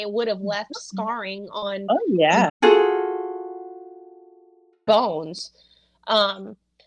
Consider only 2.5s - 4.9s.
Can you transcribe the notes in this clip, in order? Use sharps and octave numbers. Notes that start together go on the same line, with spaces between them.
F4 F#4 G#4 A4